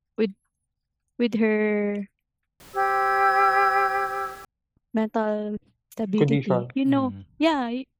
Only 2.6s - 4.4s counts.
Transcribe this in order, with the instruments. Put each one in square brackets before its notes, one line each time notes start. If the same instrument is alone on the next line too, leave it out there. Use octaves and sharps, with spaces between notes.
[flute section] G4 C5 E6 G#6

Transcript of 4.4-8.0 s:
mental stability. Condition. You know, Mm, yeah,